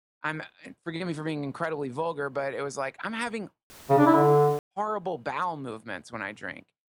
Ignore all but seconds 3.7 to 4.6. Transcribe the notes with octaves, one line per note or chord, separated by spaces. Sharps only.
C#3
D4
E4
D3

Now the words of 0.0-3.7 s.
i'm forgive me for being incredibly vulgar but it was like i'm having